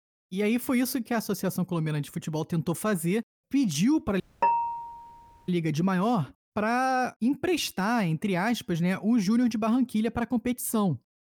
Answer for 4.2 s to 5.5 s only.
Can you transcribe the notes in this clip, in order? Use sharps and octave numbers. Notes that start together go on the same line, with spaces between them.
A#5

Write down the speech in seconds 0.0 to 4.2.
E aí foi isso que a Associação Colombiana de Futebol tentou fazer, pediu para a